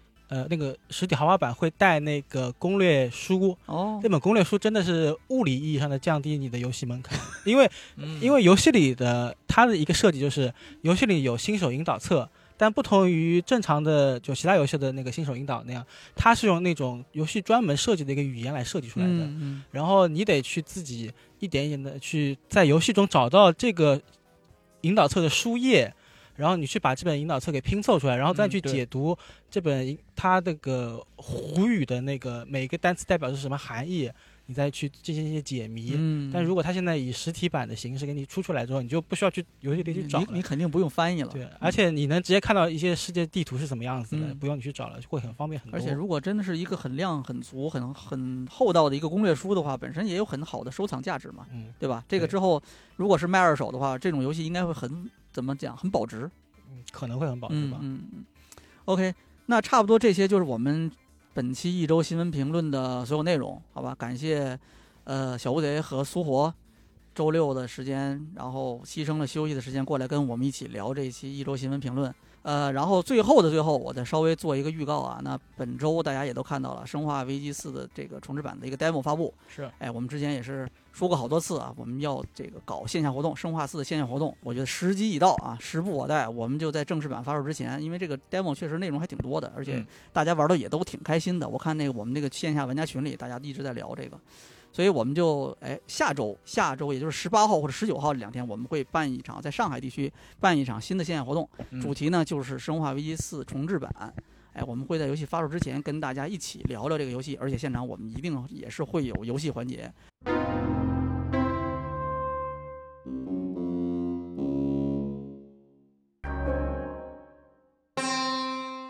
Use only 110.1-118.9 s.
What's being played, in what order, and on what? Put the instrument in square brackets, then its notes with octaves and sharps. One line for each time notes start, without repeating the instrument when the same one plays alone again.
[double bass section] F1 A2 C4 [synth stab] B3 D#4 F4
[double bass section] D2 [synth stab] C4 E4 [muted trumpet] C5
[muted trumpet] C5
[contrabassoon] C2
F#2
F2
C#2
[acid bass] C#2 [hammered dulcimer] F#2 D#3 G5
[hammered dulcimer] C4 C#5 G#5 [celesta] D4 C5
[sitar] C4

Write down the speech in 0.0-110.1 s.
呃，那个实体豪华版会带那个攻略书，哦那，本攻略书真的是物理意义上的降低你的游戏门槛， 因为嗯因为游戏里的它的一个设计就是游戏里有新手引导册。但不同于正常的就其他游戏的那个新手引导那样，它是用那种游戏专门设计的一个语言来设计出来的。嗯嗯然后你得去自己一点一点的去在游戏中找到这个引导册的书页，然后你去把这本引导册给拼凑出来，然后再去解读这本引它那个胡语的那个每个单词代表是什么含义，你再去进行一些解谜。嗯，但如果它现在以实体版的形式给你出出来之后，你就不需要去游戏里去找了。你你肯定不用翻译了。对，而且你能直接看到一些世界地图是什么样子的，嗯不用你去找了，会很方便很多。而且如果真的是一个很量很足、很很厚道的一个攻略书的话，本身也有很好的收藏价值嘛，嗯，对吧？这个之后如果是卖二手的话，这种游戏应该会很怎么讲，很保值。嗯可能会很保值吧。嗯嗯嗯。OK，那差不多这些就是我们本期一周新闻评论的所有内容，好吧？感谢呃小乌贼和苏活周六的时间，然后牺牲了休息的时间过来跟我们一起聊这一期一周新闻评论。呃，然后最后的最后，我再稍微做一个预告啊。那本周大家也都看到了《生化危机四》的这个重置版的一个 demo 发布。是哎，我们之前也是说过好多次啊，我们要这个搞线下活动，《生化四》的线下活动，我觉得时机已到啊，时不我待，我们就在正式版发售之前，因为这个 demo 确实内容还挺多的，而且嗯大家玩的也都挺开心的。我看那个我们那个线下玩家群里，大家一直在聊这个，所以我们就哎下周下周也就是十八号或者十九号这两天，我们会办一场在上海地区办一场新的线下活动，嗯主题呢就是《生化危机四》重置版。哎，我们会在游戏发售之前跟大家一起聊聊这个游戏，而且现场我们一定也是会有游戏环节，